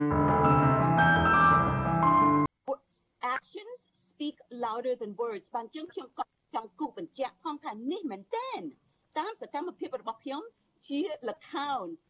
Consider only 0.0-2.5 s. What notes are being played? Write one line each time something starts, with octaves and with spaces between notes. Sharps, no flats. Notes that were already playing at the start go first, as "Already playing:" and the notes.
Already playing: D3
E1
D2
C3 E6
C3
E3
E2 G6
E1 G6
E6
E2 D6
C2
C2
E3
G2 C6
D3